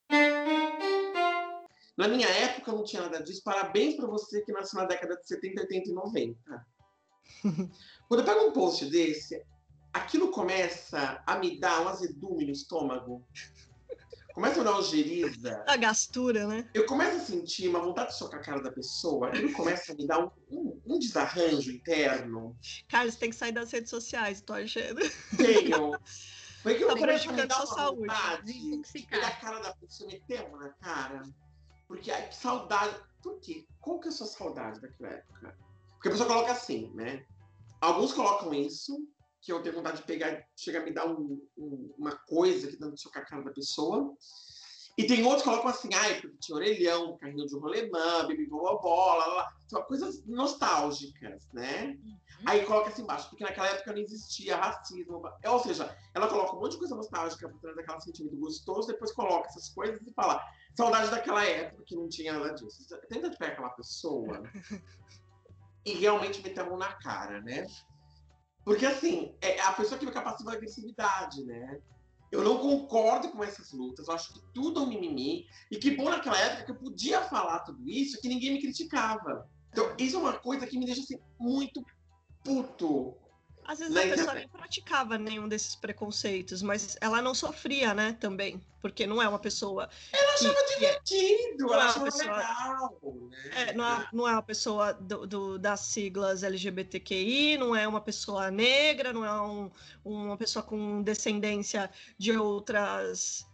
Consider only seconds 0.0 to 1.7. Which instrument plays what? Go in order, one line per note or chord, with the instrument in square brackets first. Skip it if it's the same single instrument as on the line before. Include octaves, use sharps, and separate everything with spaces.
[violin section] D4
D#4
G4
F4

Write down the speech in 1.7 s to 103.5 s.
Na minha época não tinha nada disso. Parabéns para você que nasceu na década de 70, 80 e 90. Quando eu pego um post desse, aquilo começa a me dar um azedume no estômago. Começa a me dar uma geriza. A gastura, né? Eu começo a sentir uma vontade de socar a cara da pessoa. Aquilo começa a me dar um, um, um desarranjo interno. Carlos, tem que sair das redes sociais, tô achando. Tenho. Porque eu tá prejudicando a sua saúde. De pegar a cara da pessoa, meter na cara. Porque, ai, que saudade. Por quê? Qual que é a sua saudade daquela época? Porque a pessoa coloca assim, né? Alguns colocam isso, que eu tenho vontade de pegar, chegar a me dar um, um, uma coisa que no seu a cara da pessoa. E tem outros que colocam assim, ai, porque tinha orelhão, carrinho de rolemã, bibi bola, lá, lá, coisas nostálgicas, né? Uhum. Aí coloca assim embaixo, porque naquela época não existia racismo. Ou seja, ela coloca um monte de coisa nostálgica por trás daquele sentimento gostoso, depois coloca essas coisas e fala, saudade daquela época que não tinha nada disso. Tenta pegar aquela pessoa e realmente meter a mão na cara, né? Porque assim, é a pessoa que fica passiva agressividade, né? Eu não concordo com essas lutas, eu acho que tudo é um mimimi. E que bom naquela época que eu podia falar tudo isso que ninguém me criticava. Então, isso é uma coisa que me deixa assim, muito puto. Às vezes a pessoa internet. nem praticava nenhum desses preconceitos, mas ela não sofria, né, também. Porque não é uma pessoa. Ela que, achava divertido, ela é achava pessoa, legal. Né? É, não, é, não é uma pessoa do, do, das siglas LGBTQI, não é uma pessoa negra, não é um, uma pessoa com descendência de outras.